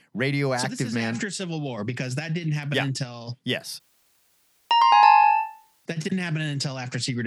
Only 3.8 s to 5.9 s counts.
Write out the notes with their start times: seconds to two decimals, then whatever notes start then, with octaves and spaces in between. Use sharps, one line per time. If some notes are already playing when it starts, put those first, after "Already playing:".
4.71 A#5
4.82 C6
4.92 G#5
5.03 A5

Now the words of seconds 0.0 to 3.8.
Radioactive So this is Man. after Civil War because that didn't happen Yeah. until yes,